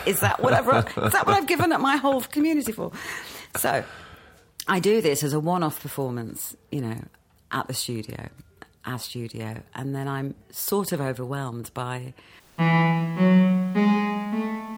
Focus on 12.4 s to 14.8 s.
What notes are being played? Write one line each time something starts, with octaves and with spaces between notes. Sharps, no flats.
E3
F#3
G#3
A3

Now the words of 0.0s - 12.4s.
Is that what I've is that what I've given up my whole community for? So I do this as a one-off performance you know at the studio our studio. And then I'm sort of overwhelmed by